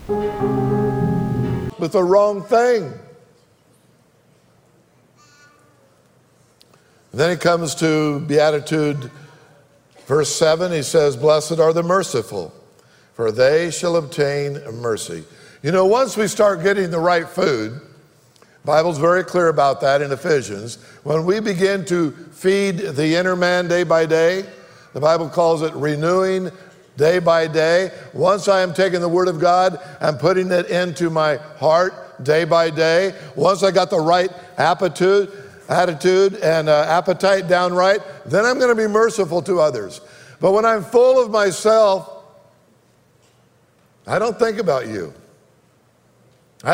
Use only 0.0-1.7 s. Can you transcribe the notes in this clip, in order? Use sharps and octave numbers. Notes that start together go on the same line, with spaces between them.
G#3 G#4
C3 G4
G#3 G#4
F2
B2